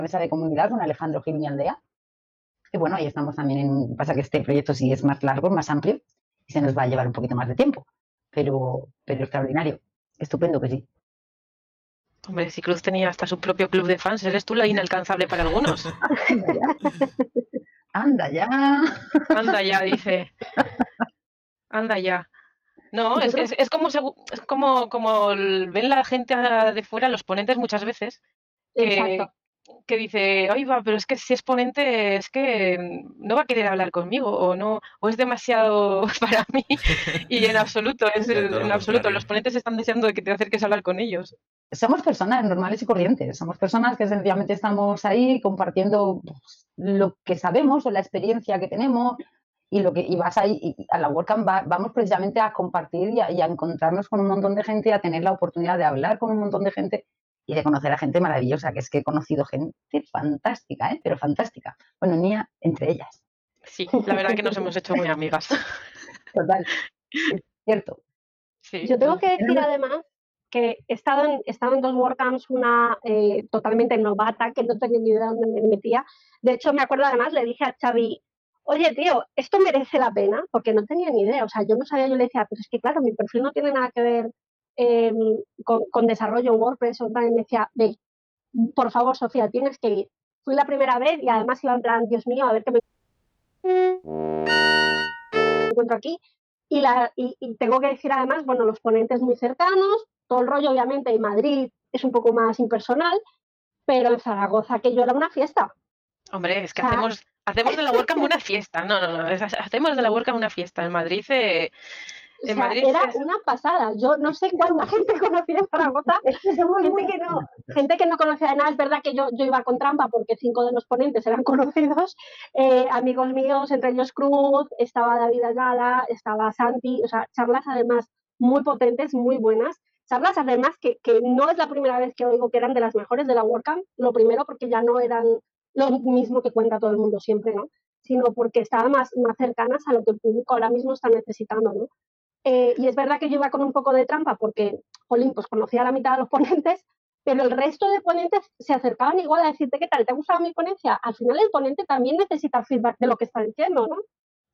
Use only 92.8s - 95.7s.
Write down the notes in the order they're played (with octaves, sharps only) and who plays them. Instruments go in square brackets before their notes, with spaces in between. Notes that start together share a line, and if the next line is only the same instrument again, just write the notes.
[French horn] F#4
D#2
[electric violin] A#5 F#6
[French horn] D#2 [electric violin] A4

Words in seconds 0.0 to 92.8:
mesa de comunidad con Alejandro Gil y Aldea. Y bueno, ahí estamos también en. Pasa que este proyecto sí es más largo, más amplio, y se nos va a llevar un poquito más de tiempo. Pero, pero extraordinario. Estupendo que sí. Hombre, si Cruz tenía hasta su propio club de fans, eres tú la inalcanzable para algunos. Anda ya. Anda ya, dice. Anda ya. No, es, es, es, como, es como, como ven la gente de fuera, los ponentes muchas veces, que, que dice, oiga, pero es que si es ponente es que no va a querer hablar conmigo o no, o es demasiado para mí. Y en absoluto, es, en absoluto, los ponentes están deseando de que te acerques a hablar con ellos somos personas normales y corrientes, somos personas que sencillamente estamos ahí compartiendo pues, lo que sabemos o la experiencia que tenemos y lo que y vas ahí y a la WordCamp va, vamos precisamente a compartir y a, y a, encontrarnos con un montón de gente y a tener la oportunidad de hablar con un montón de gente y de conocer a gente maravillosa, que es que he conocido gente fantástica, ¿eh? pero fantástica. Bueno, Nia entre ellas. Sí, la verdad que nos hemos hecho muy amigas. Total, es cierto. Sí. Yo tengo que decir además que he estado en, he estado en dos WordCamps, una eh, totalmente novata, que no tenía ni idea de dónde me metía. De hecho, me acuerdo además, le dije a Xavi, oye, tío, ¿esto merece la pena? Porque no tenía ni idea. O sea, yo no sabía, yo le decía, pero es que claro, mi perfil no tiene nada que ver eh, con, con, desarrollo en WordPress. O tal. Y me decía, ve, por favor, Sofía, tienes que ir. Fui la primera vez y además iba en plan, Dios mío, a ver qué me